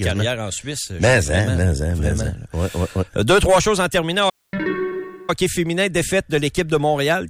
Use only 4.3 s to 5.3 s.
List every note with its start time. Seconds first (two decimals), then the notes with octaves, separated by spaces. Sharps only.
4.53 G3
4.59 D#4
4.66 F#4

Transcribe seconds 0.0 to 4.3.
carrière en Suisse. Mais, hein, mais, hein, mais, vraiment, hein. là. Ouais, ouais, ouais. Euh, Deux, trois choses en terminant.